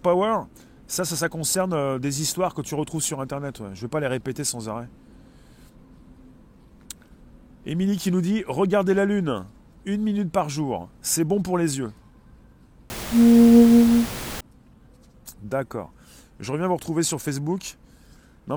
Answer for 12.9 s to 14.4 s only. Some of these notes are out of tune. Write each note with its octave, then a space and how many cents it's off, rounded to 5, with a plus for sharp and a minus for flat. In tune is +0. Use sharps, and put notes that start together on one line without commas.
A#3 +5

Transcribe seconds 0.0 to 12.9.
Power, ça, ça, ça concerne euh, des histoires que tu retrouves sur Internet. Je ne vais pas les répéter sans arrêt. Émilie qui nous dit Regardez la Lune, une minute par jour, c'est bon pour les yeux.